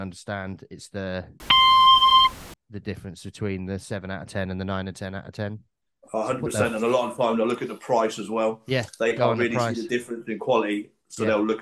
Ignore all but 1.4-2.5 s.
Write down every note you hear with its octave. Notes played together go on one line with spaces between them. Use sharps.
C6